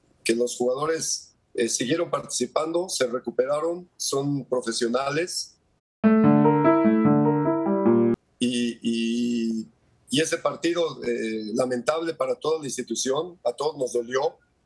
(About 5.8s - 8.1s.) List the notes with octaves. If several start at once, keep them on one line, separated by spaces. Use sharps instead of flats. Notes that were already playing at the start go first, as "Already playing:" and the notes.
A3
D3
A#4
E4
A3
D3
A#4
E4
G3
A#2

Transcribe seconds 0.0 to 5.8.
que los jugadores eh, siguieron participando, se recuperaron, son profesionales